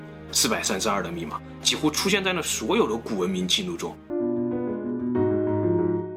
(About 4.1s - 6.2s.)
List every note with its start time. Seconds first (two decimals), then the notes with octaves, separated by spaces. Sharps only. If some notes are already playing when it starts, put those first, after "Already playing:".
Already playing: D4 F4
4.19 B2
4.36 B2
4.51 B3
4.67 G#3
4.83 B2
4.99 B2
5.15 G#2 D#4 F#4
5.31 G#2
5.47 G#2
5.63 F3
5.78 G#2